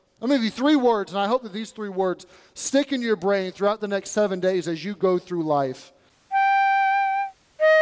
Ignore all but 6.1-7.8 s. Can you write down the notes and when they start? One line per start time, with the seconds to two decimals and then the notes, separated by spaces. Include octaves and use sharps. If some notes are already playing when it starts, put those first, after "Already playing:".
6.32 G5
7.60 D#5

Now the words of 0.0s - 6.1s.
Let me give you three words, and I hope that these three words stick in your brain throughout the next seven days as you go through life.